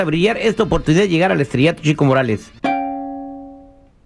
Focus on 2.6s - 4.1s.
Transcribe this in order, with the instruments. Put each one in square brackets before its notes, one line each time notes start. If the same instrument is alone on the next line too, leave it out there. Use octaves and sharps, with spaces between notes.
[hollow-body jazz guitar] C#4 F5 G5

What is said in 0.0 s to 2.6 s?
a brillar. Esta oportunidad de llegar al estrellato, Chico Morales.